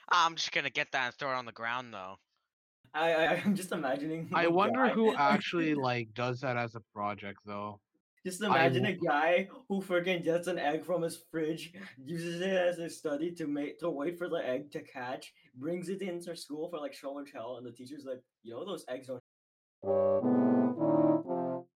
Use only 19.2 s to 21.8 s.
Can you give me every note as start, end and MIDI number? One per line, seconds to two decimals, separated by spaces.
19.84 20.17 43
19.84 20.17 67
19.84 20.17 73
20.21 20.68 45
20.21 20.68 48
20.21 20.68 56
20.21 20.68 59
20.78 21.16 46
20.78 21.16 51
20.78 21.16 61
20.78 21.16 63
20.78 21.16 64
20.78 21.16 74
21.26 21.56 48
21.26 21.56 53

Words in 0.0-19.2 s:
Ah, I'm just gonna get that and throw it on the ground though. I, I I'm just imagining. I wonder guy- who actually like does that as a project though. Just imagine a w- guy who freaking gets an egg from his fridge, uses it as a study to make to wait for the egg to catch, brings it into school for like show and tell, and the teacher's like, you know, those eggs don't